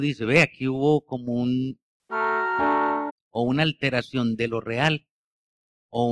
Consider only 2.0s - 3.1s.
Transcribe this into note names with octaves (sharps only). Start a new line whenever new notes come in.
A3 F#4 A#5 F6
A3 D4 G#5